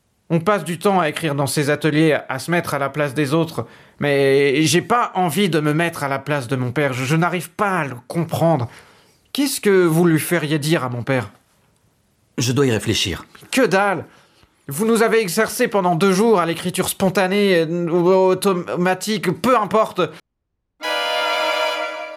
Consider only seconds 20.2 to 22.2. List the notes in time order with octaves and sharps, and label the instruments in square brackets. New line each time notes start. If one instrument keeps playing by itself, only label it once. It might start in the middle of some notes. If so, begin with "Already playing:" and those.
[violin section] D#4 D5 D7 [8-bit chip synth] B4 G#5 B5 [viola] F5